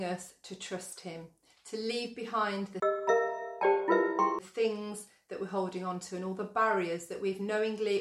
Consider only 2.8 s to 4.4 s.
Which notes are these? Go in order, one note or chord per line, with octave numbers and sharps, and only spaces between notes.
G4 D#5 E6
A#4 E5 F5 A#5
G4 C5 D5 G5 A5
E4 F4 A#4 B4 E5
G#4 G5 A#5 C6 C#6